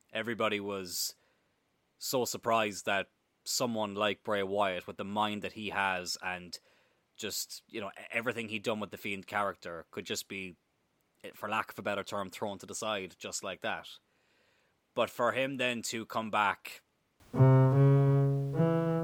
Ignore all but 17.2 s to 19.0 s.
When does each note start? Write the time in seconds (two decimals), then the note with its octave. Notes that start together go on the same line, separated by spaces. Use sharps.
17.35 C3
17.76 C#3
18.55 E3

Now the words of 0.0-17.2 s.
Everybody was so surprised that someone like Bray Wyatt with the mind that he has and just you know everything he'd done with the Fiend character could just be, eh, for lack of a better term, thrown to the side just like that. But for him then to come back